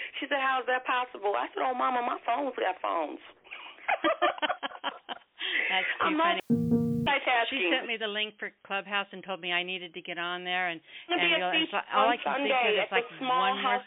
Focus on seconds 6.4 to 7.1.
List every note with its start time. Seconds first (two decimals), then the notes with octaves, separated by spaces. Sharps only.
6.50 A2 E3 A#3
6.71 A#3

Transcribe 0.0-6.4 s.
She said, "How is that possible?" I said, "Oh, Mama, my phone's got phones." That's too I'm funny.